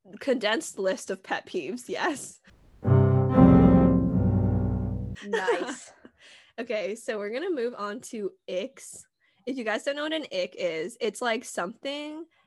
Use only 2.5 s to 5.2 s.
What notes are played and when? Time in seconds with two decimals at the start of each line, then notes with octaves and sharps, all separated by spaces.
2.85 G2 C3
3.33 F#1 C2 F2 A2 G3 C4
4.08 B1 G2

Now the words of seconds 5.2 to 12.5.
Nice. Okay, so we're gonna move on to icks. If you guys don't know what an ick is, it's like something